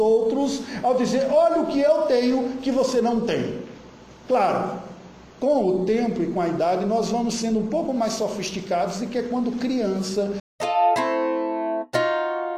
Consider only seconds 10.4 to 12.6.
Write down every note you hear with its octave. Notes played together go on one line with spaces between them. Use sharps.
F4 A4 D#5
A3 C4 E4
D#4 F4 F#4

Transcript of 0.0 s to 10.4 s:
outros ao dizer: olha o que eu tenho que você não tem. Claro, com o tempo e com a idade, nós vamos sendo um pouco mais sofisticados do que quando criança